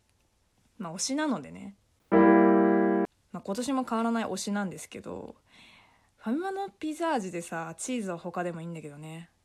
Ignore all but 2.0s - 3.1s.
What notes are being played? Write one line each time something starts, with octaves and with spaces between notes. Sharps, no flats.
G3 A#3 E4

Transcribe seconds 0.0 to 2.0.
まあ推しなのでね、